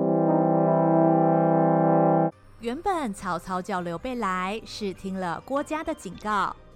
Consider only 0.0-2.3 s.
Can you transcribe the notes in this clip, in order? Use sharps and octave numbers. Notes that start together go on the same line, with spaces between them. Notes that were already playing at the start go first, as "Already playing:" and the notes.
Already playing: E3 G3 C4
D#4
E4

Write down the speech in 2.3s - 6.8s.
原本曹操叫刘备来，是听了郭嘉的警告，